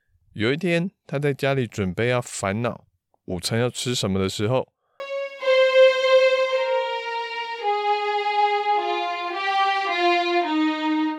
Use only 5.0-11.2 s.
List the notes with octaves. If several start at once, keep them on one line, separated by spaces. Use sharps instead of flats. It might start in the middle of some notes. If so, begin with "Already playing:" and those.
Already playing: C#5
C5
A#4
G#4
F4
G4
F4
D#4